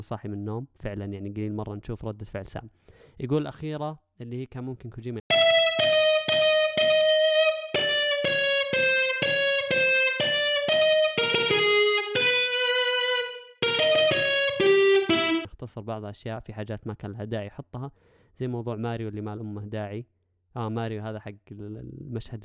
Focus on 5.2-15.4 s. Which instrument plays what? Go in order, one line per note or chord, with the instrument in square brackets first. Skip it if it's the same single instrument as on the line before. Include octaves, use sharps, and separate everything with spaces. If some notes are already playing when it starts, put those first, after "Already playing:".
[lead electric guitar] E5
D#5
D#5
D#5
D5
C#5
C5
C#5
C5
D5
D#5
A#4
A#4
G#4
B4
A#4
D#5
D#5
C#5
G4
E4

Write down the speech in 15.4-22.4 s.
يختصر بعض الأشياء في حاجات ما كان لها داعي يحطها زي موضوع ماريو اللي ما لأمه داعي. آه ماريو هذا حق المشهد